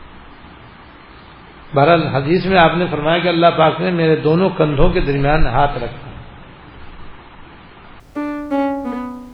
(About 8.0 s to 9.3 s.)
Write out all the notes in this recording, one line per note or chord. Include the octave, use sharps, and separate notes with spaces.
D4
C#4
B3